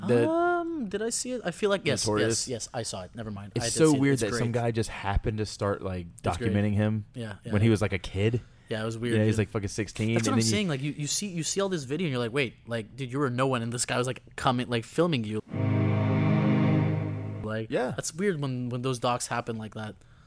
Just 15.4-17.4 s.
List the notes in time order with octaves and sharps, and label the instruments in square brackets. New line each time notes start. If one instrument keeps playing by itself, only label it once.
[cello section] G#2 C3 D#3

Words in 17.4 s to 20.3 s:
Like, Yeah. that's weird when when those docs happen like that.